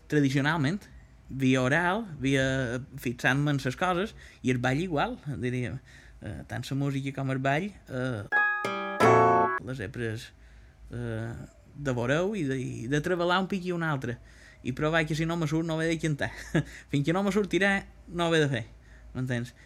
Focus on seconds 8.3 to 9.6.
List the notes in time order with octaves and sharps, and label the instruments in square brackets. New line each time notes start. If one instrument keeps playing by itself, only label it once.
[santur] G#5 D#6
[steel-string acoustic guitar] G3
[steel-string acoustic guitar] F2 A#2 A4 [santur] E4 F#4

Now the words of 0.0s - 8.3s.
tradicionalment via oral, via fixant-me en les coses i el ball igual, diríem eh, tant la música com el ball eh,